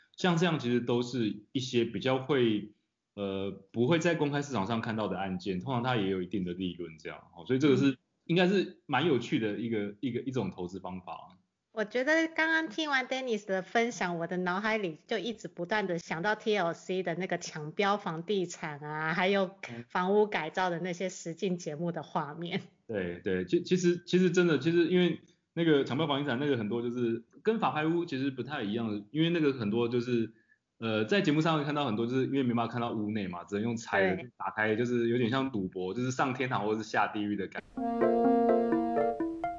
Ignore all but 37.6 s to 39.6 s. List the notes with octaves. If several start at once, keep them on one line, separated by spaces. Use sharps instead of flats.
A#3 C4
F4 A4 C5 E5
C4
F4 A4 C5 E5
E4
A4 D5 F5
E4
F5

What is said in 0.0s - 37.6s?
像这样其实都是一些比较会呃不会在公开市场上看到的案件，通常它也有一定的利润这样，哦，所以这个是。应该是蛮有趣的一个一个一种投资方法。我觉得刚刚听完 Dennis 的分享，我的脑海里就一直不断的想到 TLC 的那个抢标房地产啊，还有 房屋改造的那些实境节目的画面。对对，其其实其实真的，其实因为那个抢票房地产那个很多就是跟法拍屋其实不太一样的，因为那个很多就是。呃，在节目上会看到很多，就是因为没办法看到屋内嘛，只能用猜的打开，就是有点像赌博，就是上天堂或者是下地狱的感觉。